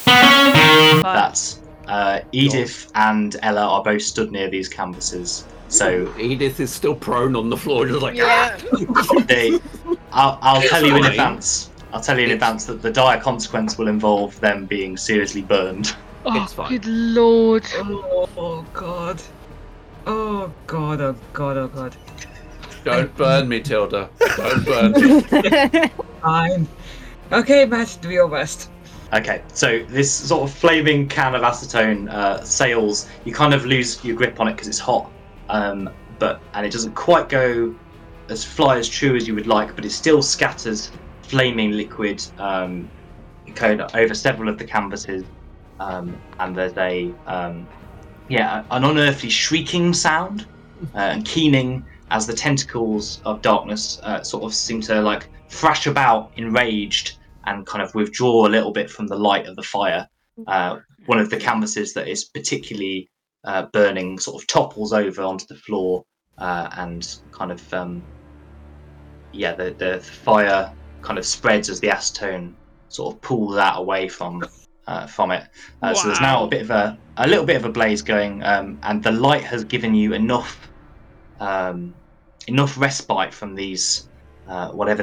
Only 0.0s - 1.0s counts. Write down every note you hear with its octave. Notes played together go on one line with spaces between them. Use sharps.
B3
C#4
D#3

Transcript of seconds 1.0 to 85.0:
fire. that uh, Edith and Ella are both stood near these canvases. So Edith is still prone on the floor, just like Yeah. they, I'll, I'll tell you in advance. I'll tell you in advance that the dire consequence will involve them being seriously burned. Oh, it's fine. good lord. Oh, oh god. Oh god, oh god, oh god. Don't burn me, Tilda. Don't burn me. Fine. Okay, Matt, do your best. Okay, so this sort of flaming can of acetone uh, sails. You kind of lose your grip on it because it's hot, um, but and it doesn't quite go as fly as true as you would like, but it still scatters flaming liquid um, cone over several of the canvases, um, and there's a um, yeah an unearthly shrieking sound uh, and keening as the tentacles of darkness uh, sort of seem to like thrash about enraged and kind of withdraw a little bit from the light of the fire. Uh, one of the canvases that is particularly uh, burning sort of topples over onto the floor uh, and kind of um, yeah the, the fire kind of spreads as the acetone sort of pulls that away from uh, from it. Uh, So there's now a bit of a a little bit of a blaze going, um, and the light has given you enough um, enough respite from these uh, whatever